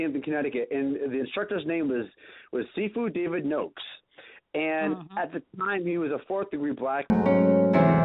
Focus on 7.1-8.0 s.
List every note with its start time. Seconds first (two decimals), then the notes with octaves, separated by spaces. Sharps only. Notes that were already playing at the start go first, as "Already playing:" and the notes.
Already playing: G#2 F#3 A3
7.26 C#4
7.73 E2 C3 E3 E4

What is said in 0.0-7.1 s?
Hampton, Connecticut, and the instructor's name was was Sifu David Noakes, and at the time he was a fourth degree black